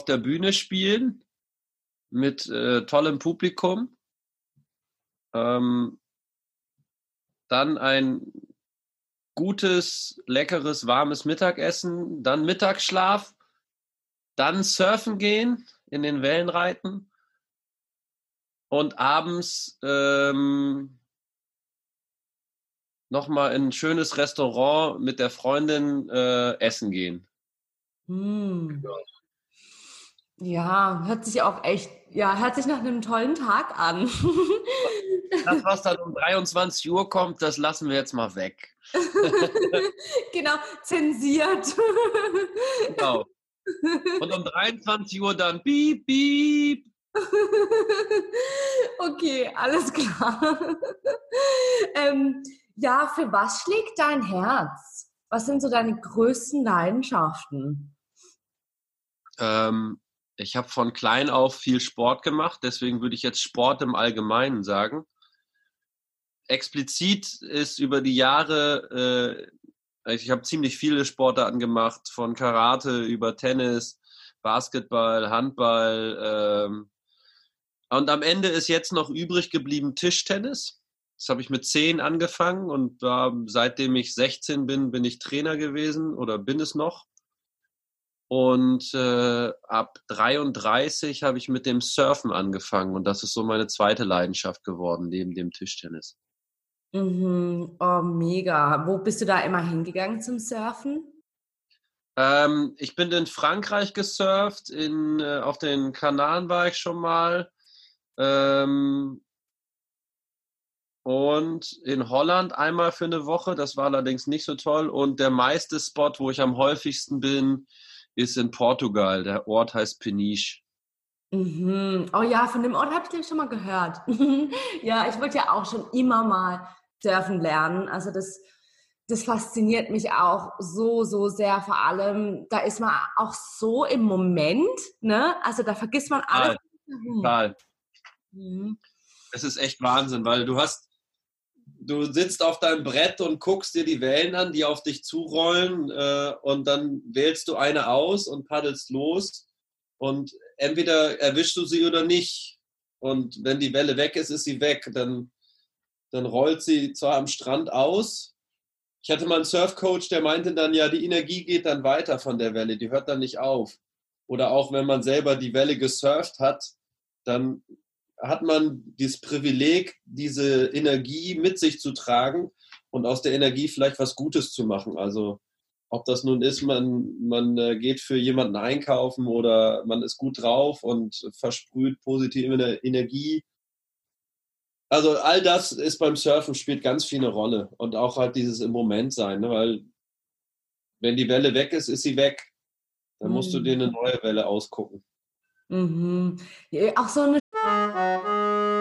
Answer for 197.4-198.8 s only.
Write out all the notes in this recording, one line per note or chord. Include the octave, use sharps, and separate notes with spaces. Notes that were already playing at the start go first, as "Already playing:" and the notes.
A4
G#3 G#4
F#3 F#4
G#3 G#4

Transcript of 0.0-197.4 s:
der Bühne spielen mit äh, tollem Publikum. Ähm, dann ein gutes, leckeres, warmes Mittagessen, dann Mittagsschlaf, dann surfen gehen, in den Wellen reiten und abends ähm, nochmal in ein schönes Restaurant mit der Freundin äh, essen gehen. Hm. Ja. hört sich auch echt, ja, hört sich nach einem tollen Tag an. das, was dann um 23 Uhr kommt, das lassen wir jetzt mal weg. genau, zensiert. genau. Und um 23 Uhr dann piep, piep. okay, alles klar. ähm, ja, für was schlägt dein Herz? Was sind so deine größten Leidenschaften? Ähm, ich habe von klein auf viel Sport gemacht, deswegen würde ich jetzt Sport im Allgemeinen sagen. Explizit ist über die Jahre, äh, ich habe ziemlich viele Sportarten gemacht, von Karate über Tennis, Basketball, Handball. Ähm, und am Ende ist jetzt noch übrig geblieben Tischtennis. Das habe ich mit zehn angefangen und da, seitdem ich 16 bin, bin ich Trainer gewesen oder bin es noch. Und äh, ab 33 habe ich mit dem Surfen angefangen und das ist so meine zweite Leidenschaft geworden, neben dem Tischtennis. Mhm. Oh, mega. Wo bist du da immer hingegangen zum Surfen? Ähm, ich bin in Frankreich gesurft, in, äh, auf den Kanaren war ich schon mal. Ähm, und in Holland einmal für eine Woche. Das war allerdings nicht so toll. Und der meiste Spot, wo ich am häufigsten bin, ist in Portugal. Der Ort heißt Peniche. Mhm. Oh ja, von dem Ort habe ich schon mal gehört. ja, ich wollte ja auch schon immer mal surfen lernen. Also das, das fasziniert mich auch so, so sehr. Vor allem, da ist man auch so im Moment, ne? Also da vergisst man alles. Total. Mhm. Es ist echt Wahnsinn, weil du hast, du sitzt auf deinem Brett und guckst dir die Wellen an, die auf dich zurollen äh, und dann wählst du eine aus und paddelst los und entweder erwischst du sie oder nicht. Und wenn die Welle weg ist, ist sie weg. Dann, dann rollt sie zwar am Strand aus. Ich hatte mal einen Surfcoach, der meinte dann ja, die Energie geht dann weiter von der Welle, die hört dann nicht auf. Oder auch wenn man selber die Welle gesurft hat, dann hat man dieses Privileg, diese Energie mit sich zu tragen und aus der Energie vielleicht was Gutes zu machen. Also ob das nun ist, man, man äh, geht für jemanden einkaufen oder man ist gut drauf und versprüht positive Energie. Also all das ist beim Surfen spielt ganz viel eine Rolle und auch halt dieses im Moment sein, ne? weil wenn die Welle weg ist, ist sie weg. Dann musst du mhm. dir eine neue Welle ausgucken. Mhm. Ja, auch so eine